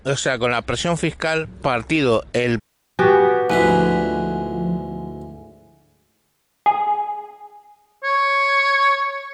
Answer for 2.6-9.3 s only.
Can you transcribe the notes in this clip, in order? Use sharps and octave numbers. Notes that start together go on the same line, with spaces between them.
B3 F#4 G4 G#5
D2 G#2 D3 F3 E4 B4 G#5
G#4
C#5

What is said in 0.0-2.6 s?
o sea, con la presión fiscal partido el